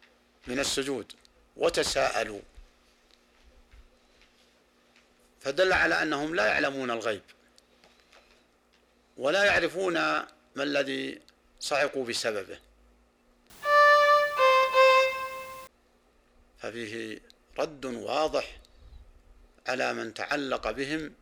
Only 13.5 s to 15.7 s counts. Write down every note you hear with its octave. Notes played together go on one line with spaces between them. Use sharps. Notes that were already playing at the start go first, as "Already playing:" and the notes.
D5
C5
C5